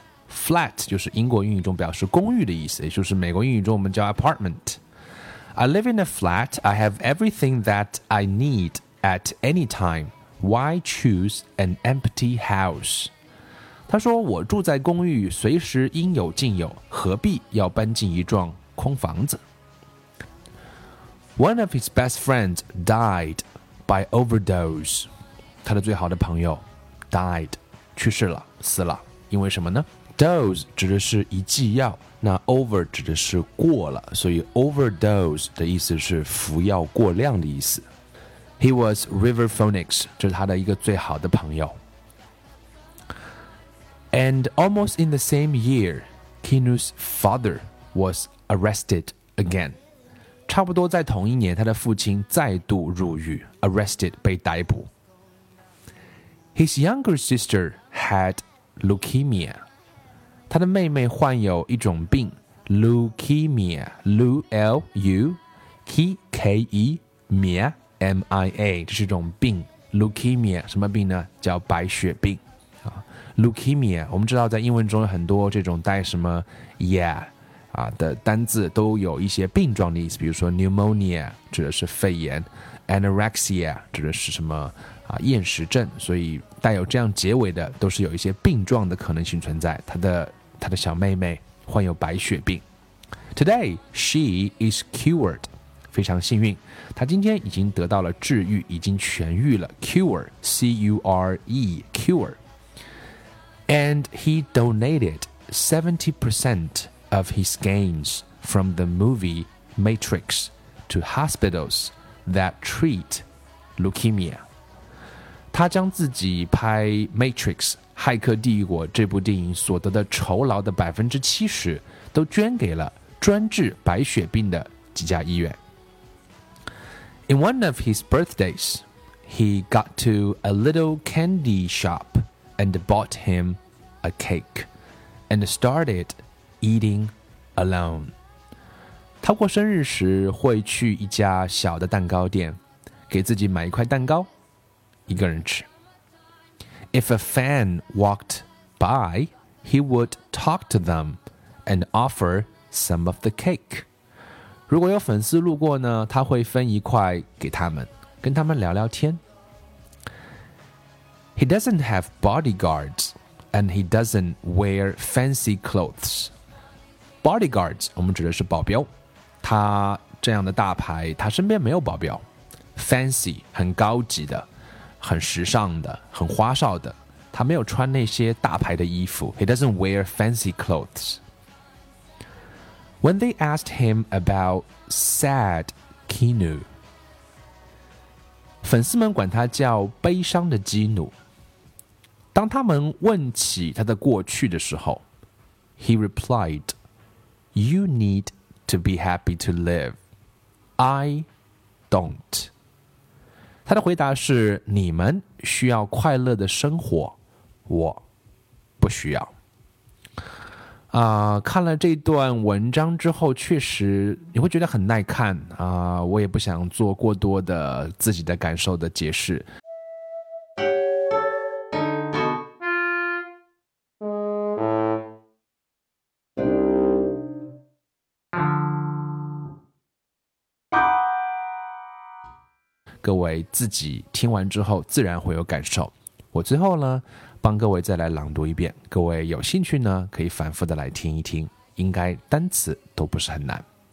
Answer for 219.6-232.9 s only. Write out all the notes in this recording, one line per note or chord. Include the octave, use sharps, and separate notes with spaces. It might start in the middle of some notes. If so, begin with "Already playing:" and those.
E5
G4 C#5 F#5
A4
D3 D#4 A4
B2 B3 F#4 A4
F4
G#3
A2
C2 C3 D4 D#4
D3 F3
F#5 A#5 B5 D6 D#6 G6